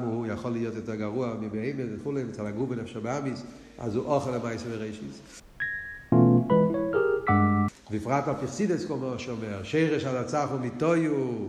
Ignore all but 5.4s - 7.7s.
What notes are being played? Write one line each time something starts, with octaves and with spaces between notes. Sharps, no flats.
G#6 A#6
B2 E3 A3 B3 C#4 F4
E3 G#3 B4 B5
E4 C#5
G4 G#4 A#4 F6
G2 G#3 F#5 D6 E6 B6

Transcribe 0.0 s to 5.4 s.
הוא יכול להיות יותר גרוע מבהמת וכולי, אצל הגוף בנפש הבאמיס, אז הוא אוכל למעשה ורישיס.